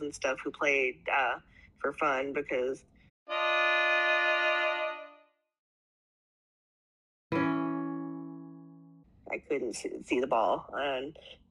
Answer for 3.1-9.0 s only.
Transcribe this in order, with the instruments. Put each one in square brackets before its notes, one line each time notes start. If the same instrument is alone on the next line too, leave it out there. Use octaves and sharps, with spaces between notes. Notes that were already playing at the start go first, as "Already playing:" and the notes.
[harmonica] D4 F4 D#5
[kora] E3 C#4